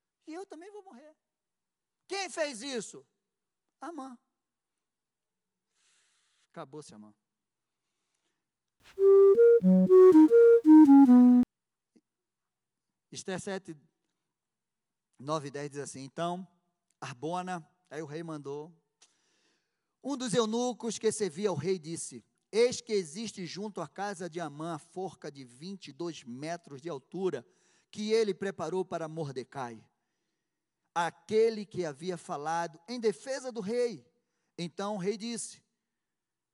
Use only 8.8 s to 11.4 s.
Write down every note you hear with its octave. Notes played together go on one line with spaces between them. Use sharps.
G4
A#4
F#3
F#4
D#4
A#4
D#4
C#4
B3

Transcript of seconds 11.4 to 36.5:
Esther 7, 9 e 10 diz assim: Então, Arbona, aí o rei mandou. Um dos eunucos que servia ao rei disse: Eis que existe junto à casa de Amã forca de 22 metros de altura, que ele preparou para Mordecai, aquele que havia falado em defesa do rei. Então o rei disse: